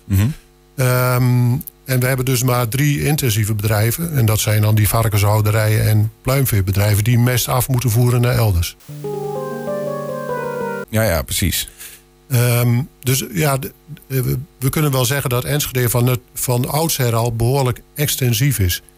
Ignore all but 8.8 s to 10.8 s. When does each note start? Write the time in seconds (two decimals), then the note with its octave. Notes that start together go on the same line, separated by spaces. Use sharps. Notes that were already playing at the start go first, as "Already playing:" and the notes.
8.89 D3
9.04 G3 G#4
9.14 G4
9.21 D3 G#4
9.35 A#3 C5
9.51 A#3
9.67 G3 D5
9.83 D3 C#5
9.99 D3
10.09 A#3 C5
10.29 D3 B4
10.37 A#4
10.44 G3 B4
10.55 B4
10.61 G3 A#4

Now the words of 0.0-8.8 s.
Mm -hmm. um, en we hebben dus maar drie intensieve bedrijven. En dat zijn dan die varkenshouderijen en pluimveebedrijven die mest af moeten voeren naar elders.